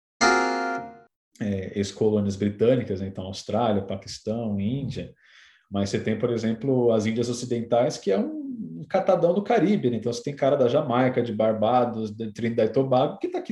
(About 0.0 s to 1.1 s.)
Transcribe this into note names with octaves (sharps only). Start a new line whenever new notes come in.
A#3 C4 F4 F#4 G#4 A#4